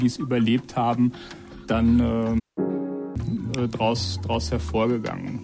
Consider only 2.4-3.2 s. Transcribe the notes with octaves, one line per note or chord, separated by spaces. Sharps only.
D#3 F#3 C#4 G#4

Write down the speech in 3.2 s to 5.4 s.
äh, draus, draus hervorgegangen.